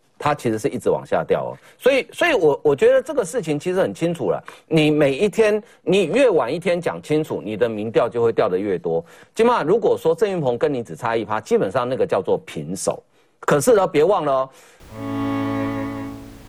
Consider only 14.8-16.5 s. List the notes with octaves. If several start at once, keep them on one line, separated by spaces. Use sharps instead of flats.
A2 C#4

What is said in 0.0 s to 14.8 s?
它其实是一直往下掉哦，所以，所以我我觉得这个事情其实很清楚了。你每一天，你越晚一天讲清楚，你的民调就会掉得越多。起码如果说郑云鹏跟你只差一趴，基本上那个叫做平手。可是呢，别忘了哦，